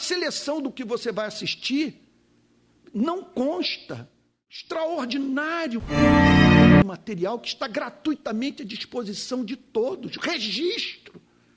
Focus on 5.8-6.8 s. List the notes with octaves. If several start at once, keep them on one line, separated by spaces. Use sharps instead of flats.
F2 D3 F#3 A#3 D5
D#5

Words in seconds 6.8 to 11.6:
material que está gratuitamente à disposição de todos, registro